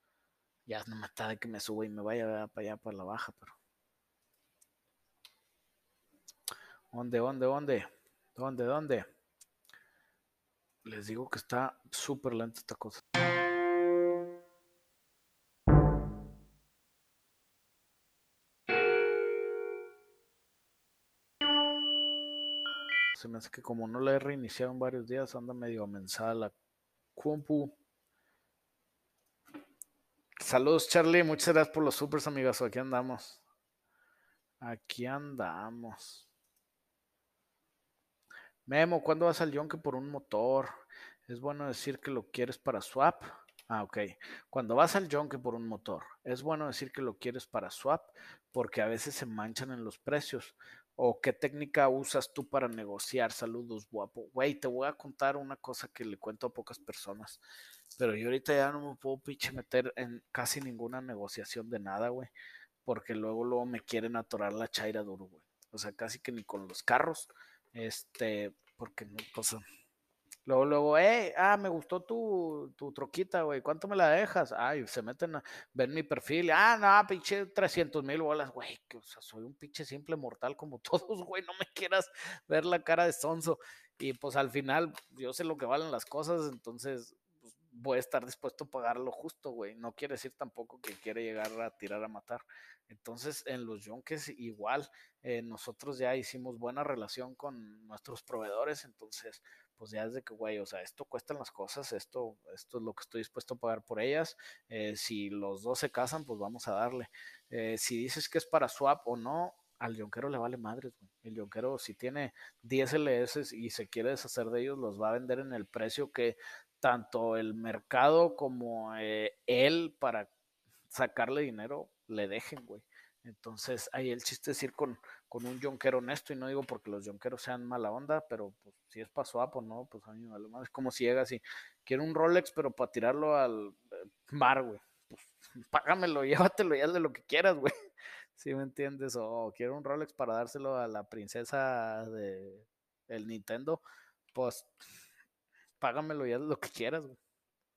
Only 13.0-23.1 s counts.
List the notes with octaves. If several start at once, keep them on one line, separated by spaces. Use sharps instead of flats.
F3
G#1 D3
F#4 G#4 A#4
D4 F#7
F6
B6 D7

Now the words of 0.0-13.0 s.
Ya no me está de que me suba y me vaya para allá, para la baja, pero. ¿Dónde, dónde, dónde? ¿Dónde, dónde? Les digo que está súper lenta esta cosa.